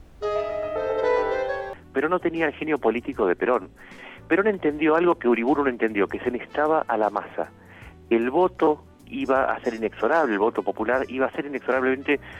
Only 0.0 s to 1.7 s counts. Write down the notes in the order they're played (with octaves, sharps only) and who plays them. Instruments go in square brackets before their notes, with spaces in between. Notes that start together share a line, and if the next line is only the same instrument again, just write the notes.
[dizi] G#4 [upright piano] D#5
[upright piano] E5
D#5
D#5
[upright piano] A4 [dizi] C5
[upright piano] A4
[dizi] C5
[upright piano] A4 [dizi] B4
[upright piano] G4
[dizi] C5
C#5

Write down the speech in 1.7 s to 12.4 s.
pero no tenía el genio político de Perón. Perón entendió algo que Uriburu no entendió, que se necesitaba a la masa. El voto iba a ser inexorable, el voto popular iba a ser inexorablemente